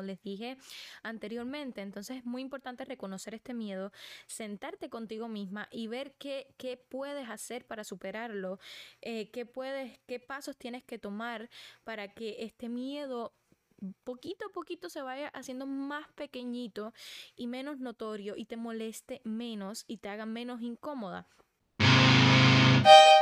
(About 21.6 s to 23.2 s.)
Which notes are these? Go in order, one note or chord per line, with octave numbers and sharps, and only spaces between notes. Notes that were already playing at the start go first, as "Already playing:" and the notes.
G#2 C3
D#5 G5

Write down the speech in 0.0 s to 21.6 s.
les dije anteriormente. Entonces es muy importante reconocer este miedo, sentarte contigo misma y ver qué, qué puedes hacer para superarlo, eh, qué, puedes, qué pasos tienes que tomar para que este miedo poquito a poquito se vaya haciendo más pequeñito y menos notorio y te moleste menos y te haga menos incómoda.